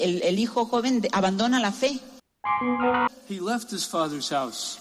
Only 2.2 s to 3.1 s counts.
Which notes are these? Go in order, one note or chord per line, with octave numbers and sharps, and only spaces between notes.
G#5 C6 D6
B3
B4 F#5 A#5 D#6 F6
A#5 B5 C#6 D#6 F#6